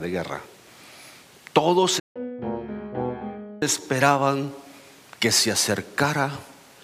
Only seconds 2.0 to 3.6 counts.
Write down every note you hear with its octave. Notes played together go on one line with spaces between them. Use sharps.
B3
D2 A#2
G#3
D#2 B2
G#3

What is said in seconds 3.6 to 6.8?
esperaban que se acercara